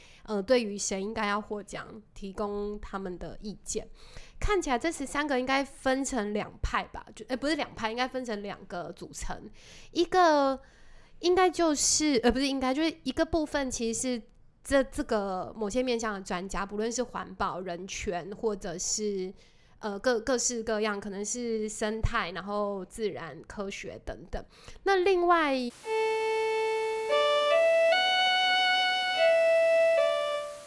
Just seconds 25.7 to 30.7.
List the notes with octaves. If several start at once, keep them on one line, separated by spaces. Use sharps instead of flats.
A4
D5
E5
F#5
E5
D5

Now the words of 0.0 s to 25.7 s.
呃对于谁应该要获奖提供他们的意见。看起来这十三个应该分成两派吧？就哎不是两派，应该分成两个组成。一个应该就是呃不是应该就是一个部分其实是。这这个某些面向的专家，不论是环保、人权，或者是呃各各式各样，可能是生态，然后自然科学等等。那另外